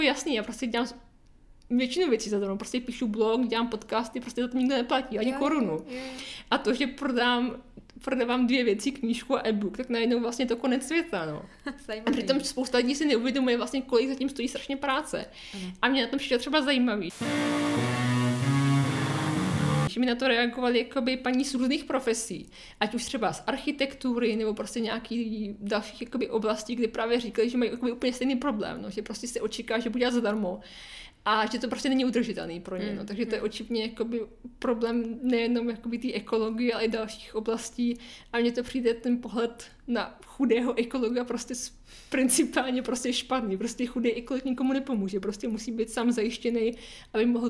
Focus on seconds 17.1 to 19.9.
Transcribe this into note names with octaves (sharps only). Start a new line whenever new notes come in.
A#3 D4
B2 F#4
C#3
C3 D#3
F#2
D2